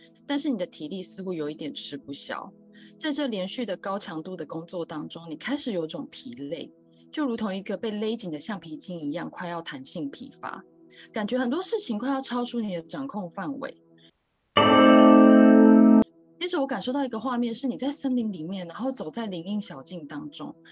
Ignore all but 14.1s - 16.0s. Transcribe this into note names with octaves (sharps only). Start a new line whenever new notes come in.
A3 C4 D#4 A4 D5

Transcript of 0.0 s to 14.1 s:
但是你的体力似乎有一点吃不消，在这连续的高强度的工作当中，你开始有种疲累，就如同一个被勒紧的橡皮筋一样，快要弹性疲乏，感觉很多事情快要超出你的掌控范围。